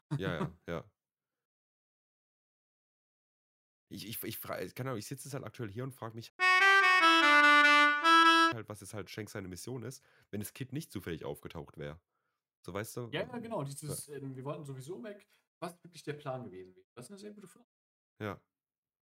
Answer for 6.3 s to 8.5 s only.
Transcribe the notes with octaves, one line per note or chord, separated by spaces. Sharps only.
F#4
G4
F#4
E4
D4
D4
D4
E4
E4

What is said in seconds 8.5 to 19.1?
halt, was jetzt halt Shanks seine Mission ist, wenn das Kid nicht zufällig aufgetaucht wäre. So weißt du? Ja, ja, genau. Dieses, ähm, wir wollten sowieso weg. Was wirklich der Plan gewesen wäre. Das ist eine sehr gute Frage. Ja.